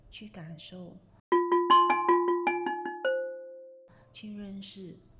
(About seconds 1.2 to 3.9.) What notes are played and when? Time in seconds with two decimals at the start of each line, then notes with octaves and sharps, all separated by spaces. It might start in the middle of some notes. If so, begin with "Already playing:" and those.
1.32 F4
1.52 F4
1.70 D#4 C6
1.89 D#4 G#5
2.08 F4
2.28 F4
2.47 D#4 G#5
2.66 D#4
2.85 D#4
3.05 C5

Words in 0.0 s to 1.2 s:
去感受，